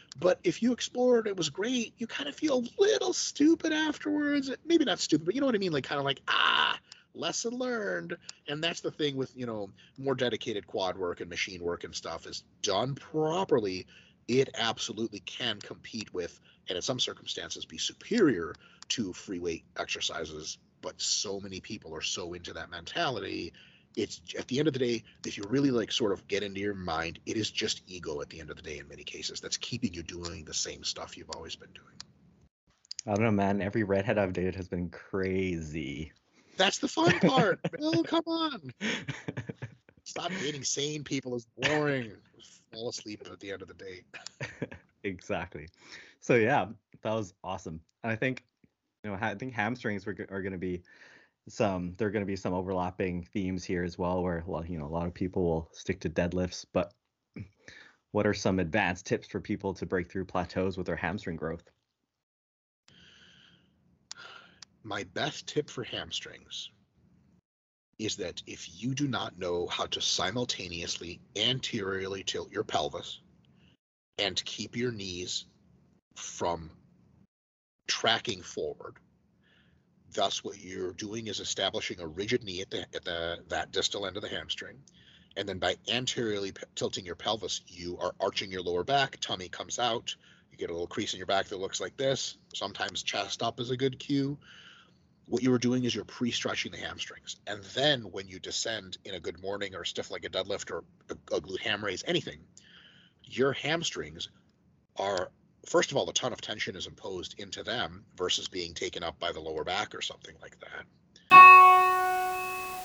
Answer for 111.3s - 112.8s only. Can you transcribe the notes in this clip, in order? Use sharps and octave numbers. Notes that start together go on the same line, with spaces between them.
F#4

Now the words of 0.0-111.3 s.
But if you explored it was great you kind of feel a little stupid afterwards. Maybe not stupid but you know what i mean? Like kind of like ah lesson learned and that's the thing with you know more dedicated quad work and machine work and stuff is done properly it absolutely can compete with and in some circumstances be superior to free weight exercises but so many people are so into that mentality it's at the end of the day if you really like sort of get into your mind it is just ego at the end of the day in many cases that's keeping you doing the same stuff you've always been doing I don't know, man. Every redhead I've dated has been crazy. That's the fun part. Bill, come on. Stop dating sane people is boring. Fall asleep at the end of the day. exactly. So yeah, that was awesome. And I think, you know, I think hamstrings are, are going to be some. There are going to be some overlapping themes here as well, where well, you know, a lot of people will stick to deadlifts. But what are some advanced tips for people to break through plateaus with their hamstring growth? My best tip for hamstrings is that if you do not know how to simultaneously anteriorly tilt your pelvis and keep your knees from tracking forward, thus what you're doing is establishing a rigid knee at the at the that distal end of the hamstring. And then by anteriorly p- tilting your pelvis, you are arching your lower back, tummy comes out, you get a little crease in your back that looks like this. Sometimes chest up is a good cue what you are doing is you're pre-stretching the hamstrings. And then when you descend in a good morning or stiff legged deadlift or a, a glute ham raise anything your hamstrings are first of all a ton of tension is imposed into them versus being taken up by the lower back or something like that.